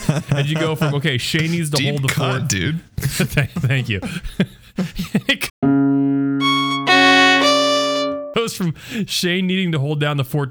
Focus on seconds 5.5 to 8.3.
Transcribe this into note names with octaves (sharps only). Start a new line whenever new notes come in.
C#3
C#6
C#4 F#4
D5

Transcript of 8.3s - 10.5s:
goes from Shane needing to hold down the fort